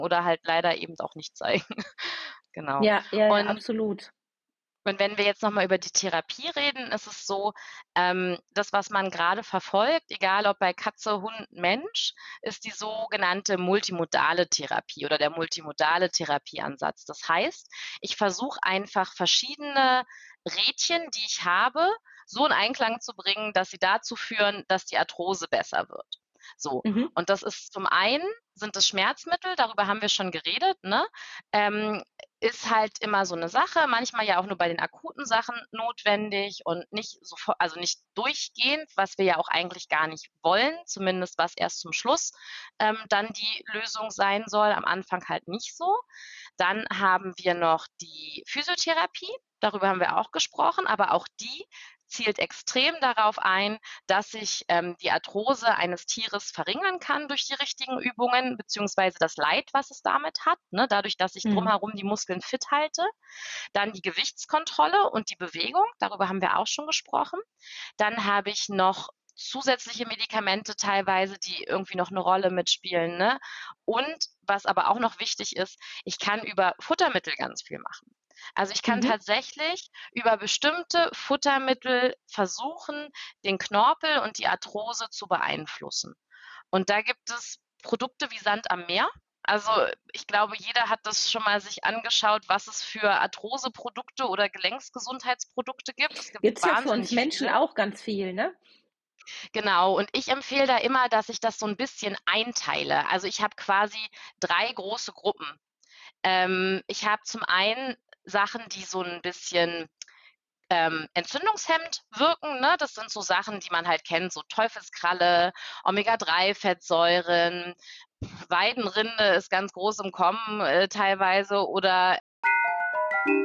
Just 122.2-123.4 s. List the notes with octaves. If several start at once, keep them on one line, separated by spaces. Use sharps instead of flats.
A#5 F#6 B6 C7 D#7
F5 A5
F#6
D#5 B5
G5 F6 B6
D4 E4 G4 D#7 E7